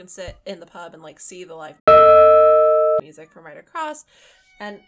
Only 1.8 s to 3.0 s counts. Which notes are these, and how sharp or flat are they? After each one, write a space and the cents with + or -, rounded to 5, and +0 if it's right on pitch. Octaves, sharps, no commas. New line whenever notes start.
A4 +40 D#5 +0 E6 +0